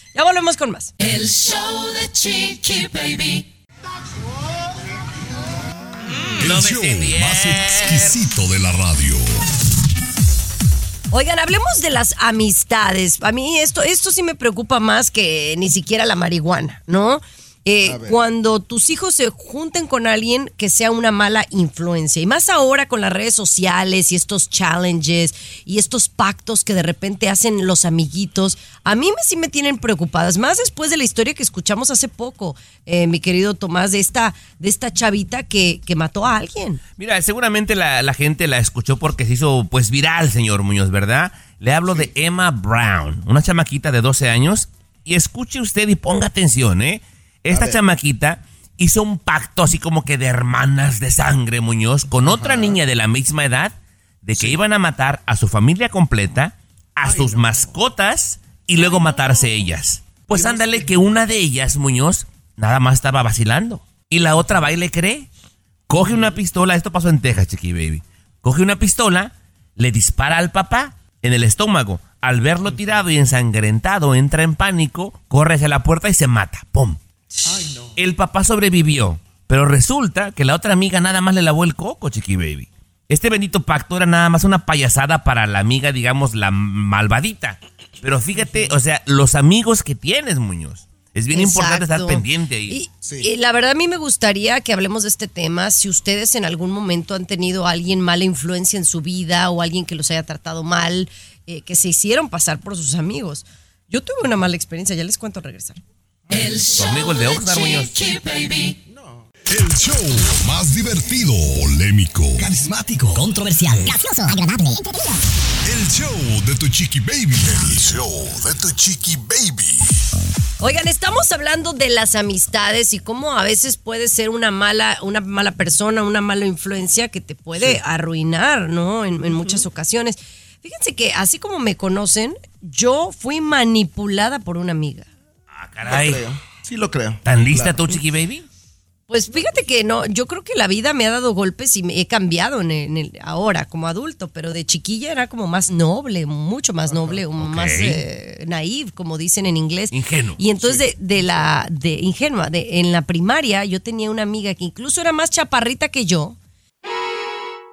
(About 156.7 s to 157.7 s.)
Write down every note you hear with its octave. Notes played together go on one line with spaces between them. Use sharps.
F#4 G#4 A#4 B5 C#6 E6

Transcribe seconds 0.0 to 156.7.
Ya volvemos con más. El show de Chiqui Baby. El No me show más exquisito de la radio. Oigan, hablemos de las amistades. A mí esto, esto sí me preocupa más que ni siquiera la marihuana, ¿no? Eh, cuando tus hijos se junten con alguien que sea una mala influencia. Y más ahora con las redes sociales y estos challenges y estos pactos que de repente hacen los amiguitos. A mí me, sí me tienen preocupadas. Más después de la historia que escuchamos hace poco, eh, mi querido Tomás, de esta, de esta chavita que, que mató a alguien. Mira, seguramente la, la gente la escuchó porque se hizo pues viral, señor Muñoz, ¿verdad? Le hablo de Emma Brown, una chamaquita de 12 años. Y escuche usted y ponga atención, ¿eh? Esta chamaquita hizo un pacto así como que de hermanas de sangre, Muñoz, con otra niña de la misma edad, de que iban a matar a su familia completa, a sus mascotas y luego matarse ellas. Pues ándale que una de ellas, Muñoz, nada más estaba vacilando. Y la otra va y le cree. Coge una pistola, esto pasó en Texas, Chiqui Baby. Coge una pistola, le dispara al papá en el estómago. Al verlo tirado y ensangrentado, entra en pánico, corre hacia la puerta y se mata. ¡Pum! El papá sobrevivió, pero resulta que la otra amiga nada más le lavó el coco, Chiqui Baby. Este bendito pacto era nada más una payasada para la amiga, digamos, la malvadita. Pero fíjate, o sea, los amigos que tienes, Muñoz. Es bien importante estar pendiente ahí. Y, Sí. y la verdad a mí me gustaría que hablemos de este tema. Si ustedes en algún momento han tenido a alguien mala influencia en su vida o alguien que los haya tratado mal, eh, que se hicieron pasar por sus amigos. Yo tuve una mala experiencia, ya les cuento al regresar. El show amigo el de Oxnard, Muñoz. Chiqui Baby. El show más divertido, polémico, Carismático, controversial, gracioso, agradable, entretenido. el show de tu chiqui baby. El show de tu chiqui baby. Oigan, estamos hablando de las amistades y cómo a veces puede ser una mala, una mala persona, una mala influencia que te puede arruinar, ¿no? En, en muchas ocasiones. Fíjense que así como me conocen, yo fui manipulada por una amiga. Lo caray. Sí lo creo. ¿Tan lista Claro. tú, Chiqui Baby? Pues fíjate que no, yo creo que la vida me ha dado golpes y me he cambiado en el, en el- ahora como adulto, pero de chiquilla era como más noble, mucho más noble, más eh, naive, como dicen en inglés. Ingenuo, Y entonces de, de la, de ingenua, de, en la primaria yo tenía una amiga que incluso era más chaparrita que yo,